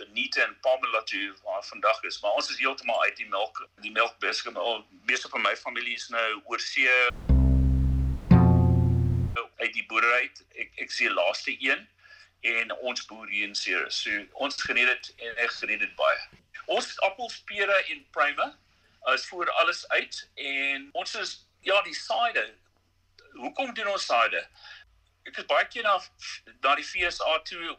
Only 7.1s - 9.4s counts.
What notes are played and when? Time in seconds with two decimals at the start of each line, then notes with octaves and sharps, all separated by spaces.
7.29 C2
8.31 F2 B2 F3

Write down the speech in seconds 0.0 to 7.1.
Benita en Pamela toe waar vandag is. Maar ons is heeltemal uit die melk die melkbesigheid maar meeste van my familie is nou oorsee